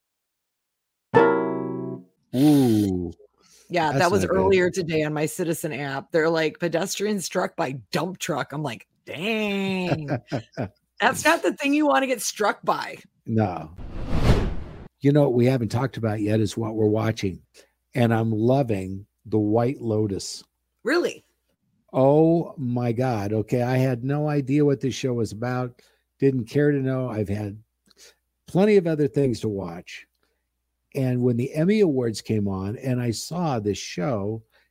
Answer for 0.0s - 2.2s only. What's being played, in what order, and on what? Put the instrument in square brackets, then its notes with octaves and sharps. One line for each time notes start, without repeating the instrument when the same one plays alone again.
[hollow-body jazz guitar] C3 F#3 E4 [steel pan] A#4 A5